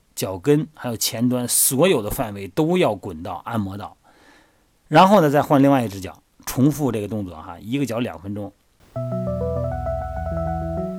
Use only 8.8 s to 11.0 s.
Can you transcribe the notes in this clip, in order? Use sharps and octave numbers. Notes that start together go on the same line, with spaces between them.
B2 E5
F#3 E5
E2 D5
E2 B4
B2 D5
E5
B1 F#5
B1 E5
B1 F#5
E2 F#5
E5
E3
E5
E3 F#5
E3
F#3 E5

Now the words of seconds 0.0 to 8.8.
脚跟还有前端所有的范围都要滚到按摩到。然后呢，再换另外一只脚。重复这个动作哈，一个脚两分钟，